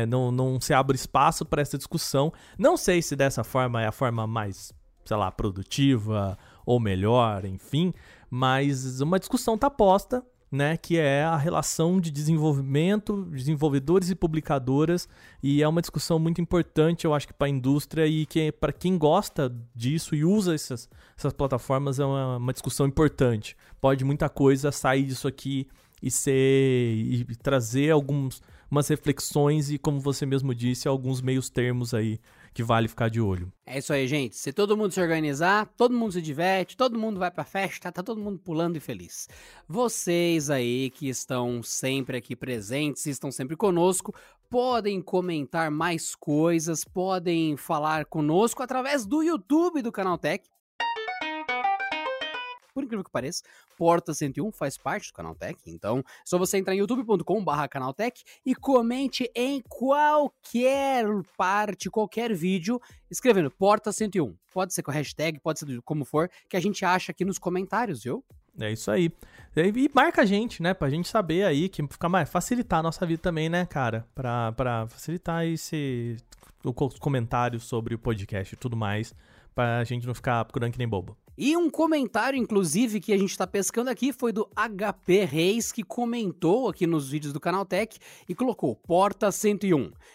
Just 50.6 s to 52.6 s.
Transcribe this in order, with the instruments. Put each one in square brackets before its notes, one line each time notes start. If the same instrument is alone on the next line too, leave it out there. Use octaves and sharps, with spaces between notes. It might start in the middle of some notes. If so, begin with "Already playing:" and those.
[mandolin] A#5
A4
F#5
D#4
B3
G4
G5
D#4
C5
D#4
B4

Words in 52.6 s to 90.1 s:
por incrível que pareça, Porta 101 faz parte do Canaltech, então é só você entrar em youtube.com/barra Canaltech e comente em qualquer parte, qualquer vídeo, escrevendo Porta 101. Pode ser com hashtag, pode ser como for, que a gente acha aqui nos comentários, viu? É isso aí. E marca a gente, né? Pra gente saber aí, que fica mais facilitar a nossa vida também, né, cara? Pra, pra facilitar esse os comentários sobre o podcast e tudo mais, pra gente não ficar procurando que nem bobo. E um comentário, inclusive, que a gente está pescando aqui foi do HP Reis, que comentou aqui nos vídeos do Canal Tech e colocou Porta 101.